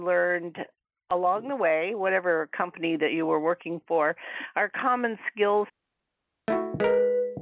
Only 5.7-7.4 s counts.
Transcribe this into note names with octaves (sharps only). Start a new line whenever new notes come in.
A3 E4 F#4
G#3 A#4 B4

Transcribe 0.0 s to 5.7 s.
learned along the way, whatever company that you were working for, are common skills